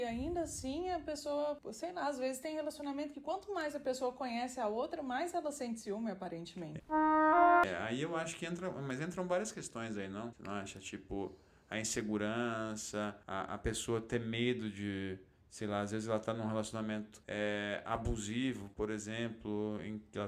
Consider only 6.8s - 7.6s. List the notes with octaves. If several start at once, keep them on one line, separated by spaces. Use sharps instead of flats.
D#4
F4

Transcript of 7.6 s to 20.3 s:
É, aí eu acho que entra, mas entram várias questões aí, não? Você não acha? Tipo, a insegurança, a, a pessoa ter medo de, sei lá, às vezes ela tá num relacionamento é, abusivo, por exemplo, em que ela